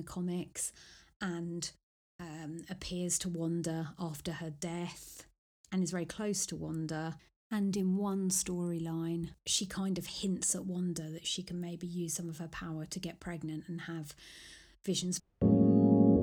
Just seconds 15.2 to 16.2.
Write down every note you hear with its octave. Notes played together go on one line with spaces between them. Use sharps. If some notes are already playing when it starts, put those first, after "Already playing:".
F2 A2 F#3 G#3 A#3 C#4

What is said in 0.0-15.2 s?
comics, and um, appears to Wanda after her death, and is very close to Wanda. And in one storyline, she kind of hints at Wanda that she can maybe use some of her power to get pregnant and have Vision's